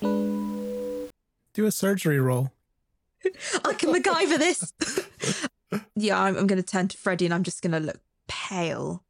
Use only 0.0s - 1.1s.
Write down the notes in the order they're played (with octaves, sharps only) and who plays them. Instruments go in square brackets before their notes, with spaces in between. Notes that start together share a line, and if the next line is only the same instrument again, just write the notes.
[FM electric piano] G#3 D4 B4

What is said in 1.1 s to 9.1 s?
Do a surgery roll. I can MacGyver this. yeah, I'm, I'm going to turn to Freddie and I'm just going to look pale